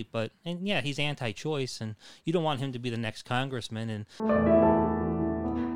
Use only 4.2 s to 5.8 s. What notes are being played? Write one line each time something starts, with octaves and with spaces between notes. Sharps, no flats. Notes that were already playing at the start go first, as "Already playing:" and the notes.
Already playing: A3
D5
E2
E4 E5
E2
A4 A5
E3
E3
E3
B3